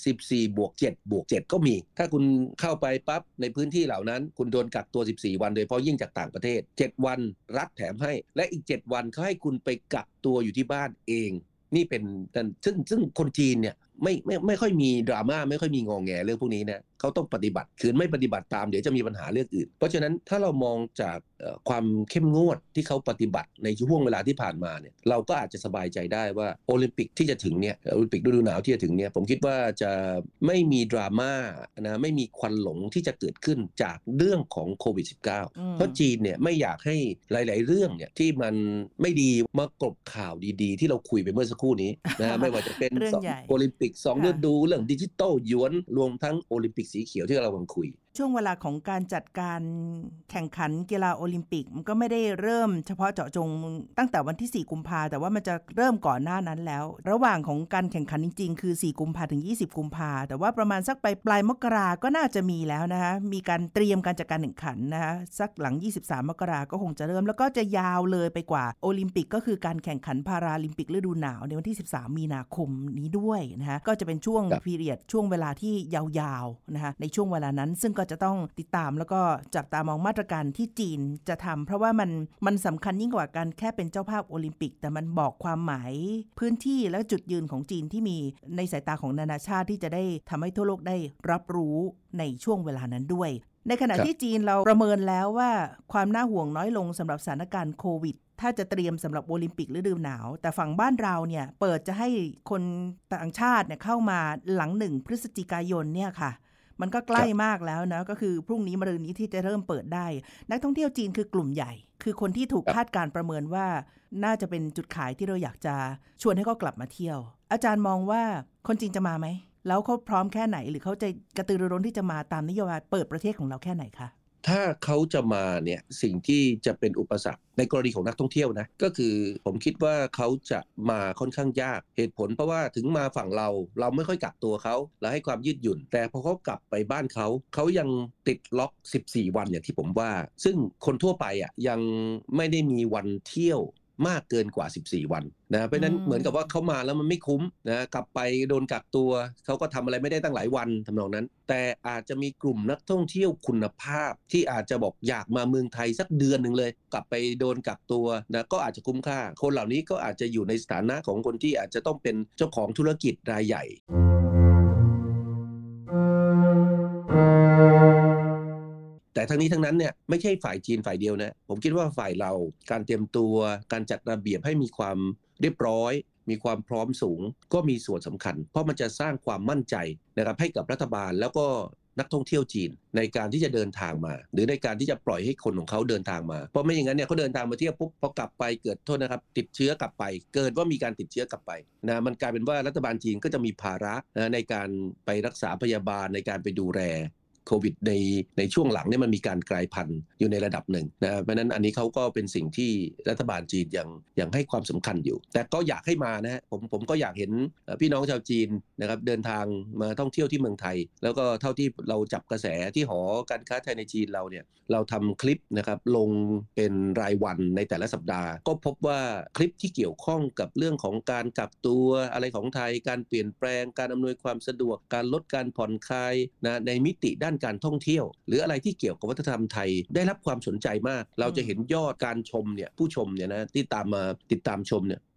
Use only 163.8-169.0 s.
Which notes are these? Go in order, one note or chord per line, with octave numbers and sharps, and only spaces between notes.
F2
F2
A#2
F3
D#3